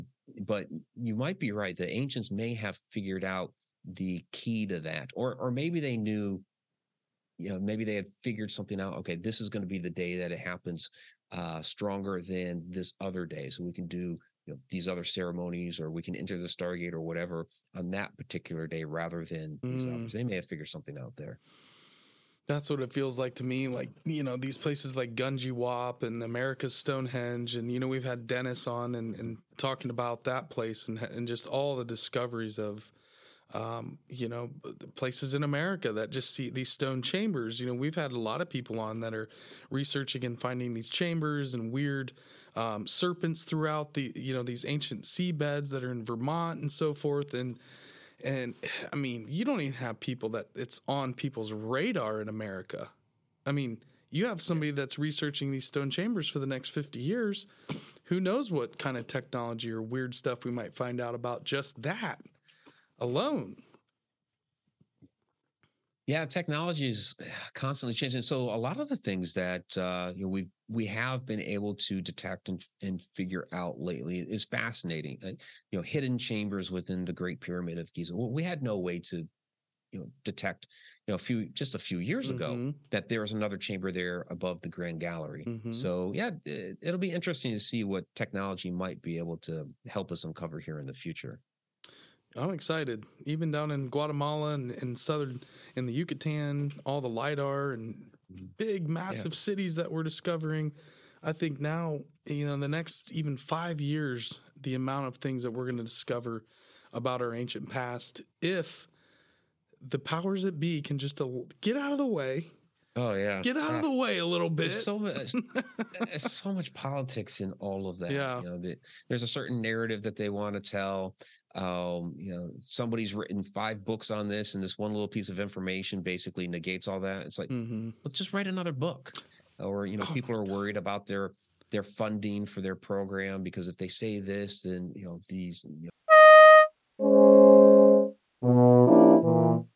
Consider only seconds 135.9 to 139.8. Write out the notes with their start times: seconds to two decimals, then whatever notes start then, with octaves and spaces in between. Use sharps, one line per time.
136.11 D#5
137.01 G#3 C#4 C5
138.44 B2
138.87 F3 A#3 C#4 D4 E4 G4
139.22 A#2 E3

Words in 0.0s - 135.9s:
but you might be right. The ancients may have figured out the key to that, or or maybe they knew you know maybe they had figured something out. Okay, this is going to be the day that it happens uh, stronger than this other day, so we can do you know these other ceremonies or we can enter the Stargate or whatever on that particular day rather than these Mm. others. They may have figured something out there. That's what it feels like to me. Like, you know, these places like Gunji Wap and America's Stonehenge. And, you know, we've had Dennis on and, and talking about that place and, and just all the discoveries of, um, you know, places in America that just see these stone chambers. You know, we've had a lot of people on that are researching and finding these chambers and weird um, serpents throughout the, you know, these ancient seabeds that are in Vermont and so forth. And, and I mean, you don't even have people that it's on people's radar in America. I mean, you have somebody that's researching these stone chambers for the next 50 years. Who knows what kind of technology or weird stuff we might find out about just that alone. Yeah, technology is constantly changing. So a lot of the things that uh, you know we we have been able to detect and, and figure out lately is fascinating. You know, hidden chambers within the Great Pyramid of Giza. Well, we had no way to you know detect you know a few just a few years ago Mhm. that there was another chamber there above the Grand Gallery. Mhm. So yeah, it, it'll be interesting to see what technology might be able to help us uncover here in the future. I'm excited. Even down in Guatemala and in southern in the Yucatan, all the lidar and big massive cities that we're discovering. I think now, you know, in the next even five years, the amount of things that we're going to discover about our ancient past, if the powers that be can just get out of the way, Oh yeah, get out of the way a little bit. There's so much, there's so much politics in all of that. Yeah. you know, that there's a certain narrative that they want to tell. Um, you know, somebody's written five books on this, and this one little piece of information basically negates all that. It's like, hmm well, just write another book. Or you know, Oh people are worried about their their funding for their program because if they say this, then you know these you